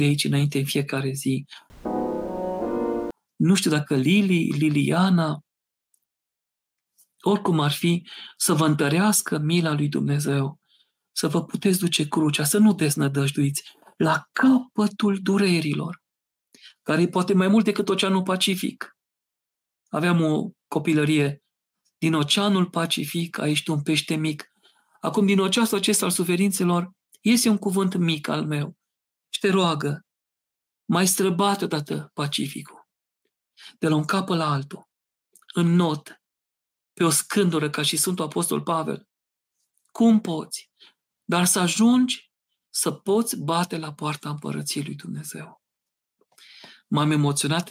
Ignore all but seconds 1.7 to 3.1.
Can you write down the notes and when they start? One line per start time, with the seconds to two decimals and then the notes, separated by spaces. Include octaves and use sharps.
1.84 F3 G#3 B3 D#4 F#4
2.23 F#3
2.61 A#3 B3 D4 F4